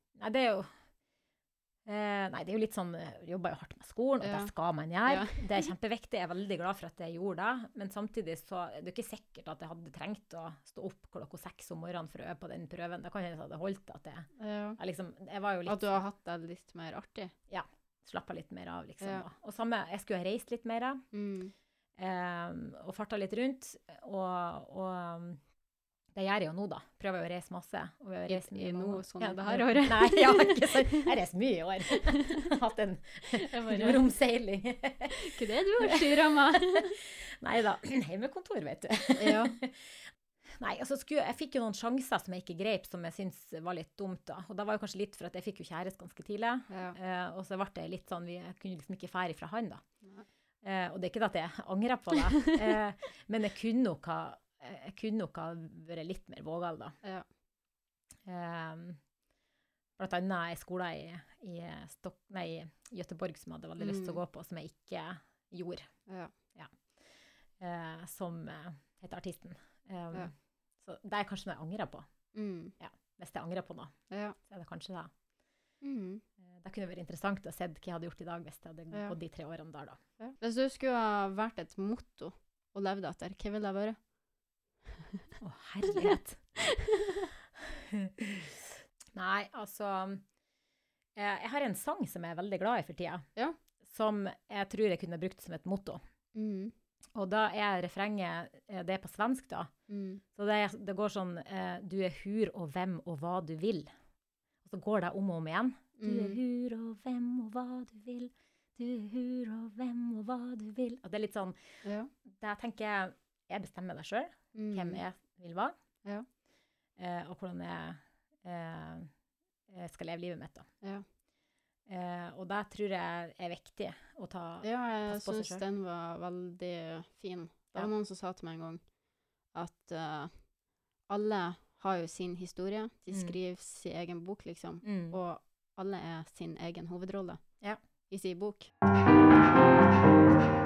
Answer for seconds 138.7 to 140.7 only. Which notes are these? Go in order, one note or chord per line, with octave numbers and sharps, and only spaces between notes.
G2
D#3 B3 D#4 G4
D2
C3 F3 C4
G2
D#3 G3 C4
D#2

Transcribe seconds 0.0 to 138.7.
Nei, det er jo eh, Nei, det er jo litt sånn Jeg jobber jo hardt med skolen, og Ja. det skal man gjøre. Ja. Det er kjempeviktig. Jeg er veldig glad for at jeg gjorde det. Men samtidig så er det ikke sikkert at jeg hadde trengt å stå opp klokka seks om morgenen for å øve på den prøven. Da kan hende det hadde holdt at jeg, Ja. jeg liksom Jeg var jo litt At du har hatt det litt mer artig? Ja. slappa litt mer av, liksom. Og, samme, jeg skulle ha reist litt mer. Mm. eh, og farta litt rundt. Og, og det gjør jeg jo nå, da. Prøver å reise masse. Og vi har reist mye nå, sånn Ja, det her året? Nei, ja, ikke sant. Jeg reiser mye i år. Hatt en bare- romseiling. Ikke det du har styra med? Nei da. Hjemmekontor, vet du. ja. Nei, altså skulle, jeg fikk jo noen sjanser som jeg ikke grep, som jeg syns var litt dumt, da. Og da var jo kanskje litt for at jeg fikk jo kjæreste ganske tidlig. ja. Uh, og så ble det litt sånn, vi, jeg kunne liksom ikke fære fra han, da. Eh, og det er ikke det at jeg angrer på det, uh, men jeg kunne nok ha jeg kunne nok ha vært litt mer vågal, da. Ja. Um, blant annet ei skole i, i, Stok nei, Göteborg som jeg hadde veldig lyst til å Mm. gå på, som jeg ikke gjorde, Ja. eh, som uh, heter Artisten. Um, Ja. Så det er kanskje noe jeg angrer på. Mm. Hvis jeg angrer på noe, Ja. så er det kanskje det. Mm. Eh, Det kunne vært interessant å se hva jeg hadde gjort i dag hvis jeg hadde Ja. gått de tre årene der, da. Ja. Hvis du skulle ha vært et motto og levd etter, hva ville det vært? Å, herlighet. Nei, altså eh, Jeg har en sang som jeg er veldig glad i for tida. Ja. Som jeg tror jeg kunne brukt som et motto. Mm. Og da er refrenget eh, Det er på svensk, da. Mm. Så det, det går sånn eh, Du er hur og hvem og hva du vil. Og så går det om og om igjen. Du er Mm. hur og hvem og hva du vil. Du er hur og hvem og hva du vil. Og det er litt sånn Ja. Der tenker jeg Jeg bestemmer det sjøl Mm. hvem jeg vil være, Ja. eh, og hvordan jeg, eh, jeg skal leve livet mitt. Da. Ja. Eh, og det tror jeg er viktig å ta Ja, jeg Pass på seg syns den var veldig fin. Det var Ja. noen som sa til meg en gang at uh, alle har jo sin historie. De Mm. skriver sin egen bok, liksom. mm. Og alle er sin egen hovedrolle Ja. i sin bok.